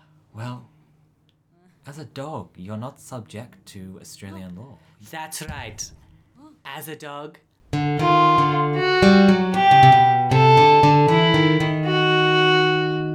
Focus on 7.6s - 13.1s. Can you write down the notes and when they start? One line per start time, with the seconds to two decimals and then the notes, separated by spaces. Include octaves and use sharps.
7.73 D3
7.99 D#3 F4
8.38 D3
8.77 F#4
9.03 G3
9.29 F#3
9.54 C3 G4
9.71 C#3
9.83 C3
9.92 B2
10.31 C3 A4
10.57 D3
10.83 D3
11.08 E3 E4
11.34 D#3
11.60 D#3
11.86 F#4